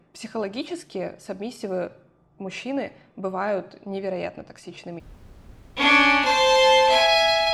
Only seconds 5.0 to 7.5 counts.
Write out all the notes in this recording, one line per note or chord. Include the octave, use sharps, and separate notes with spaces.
C#4 D4
C5 A5
E5 G#5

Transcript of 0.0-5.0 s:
психологически сабмиссивы мужчины бывают невероятно токсичными.